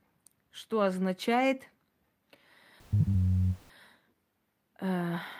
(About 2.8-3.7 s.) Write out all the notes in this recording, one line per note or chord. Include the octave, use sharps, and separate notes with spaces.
G#2
D#3
G2
F#2